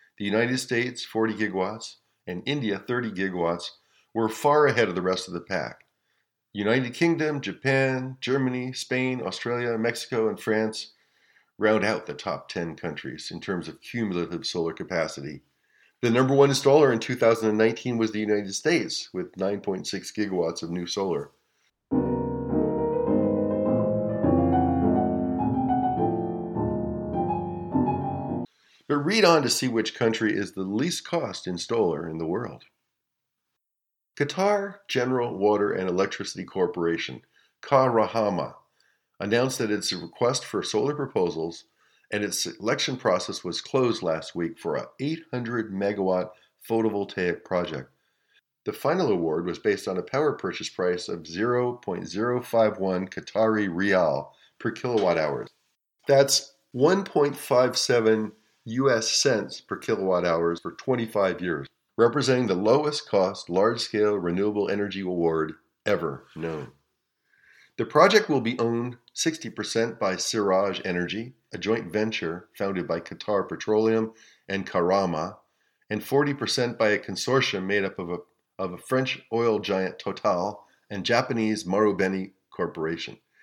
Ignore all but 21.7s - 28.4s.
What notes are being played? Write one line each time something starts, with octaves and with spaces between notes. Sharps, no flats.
D#2 C#3 F#3 B3 D4 A#4
A#4
D2 D3 F#3 A#3 D#4 A#4
A4
A#4
A#4
B4
G2 D#3 G#3 B3 C5
B4
B4
C5
A#1 A2 E3 G#3 C5
C5
D5
F2 C#3 E3 C#5
F5
F#5
F5
G#1 G#2 F3 A3
F#5
E1 D2 C3 G#5
G5
F#5
F#5
A1 A2 F3 A3 D4 G5
E1 D#2 D3 F3 G#3 A5
G2 D3 F3 G5
G#5
G1 F#2 C#3 A5
G#5
G5
A#2 F3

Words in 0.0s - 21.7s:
the United States 40 gigawatts, and India 30 gigawatts were far ahead of the rest of the pack. United Kingdom, Japan, Germany, Spain, Australia, Mexico, and France round out the top 10 countries in terms of cumulative solar capacity. The number one installer in 2019 was the United States with 9.6 gigawatts of new solar.